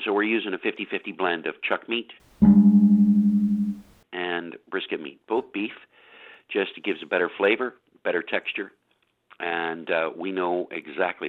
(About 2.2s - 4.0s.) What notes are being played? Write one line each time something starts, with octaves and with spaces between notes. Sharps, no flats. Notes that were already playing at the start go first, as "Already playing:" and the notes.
G3 G#3 B3 D4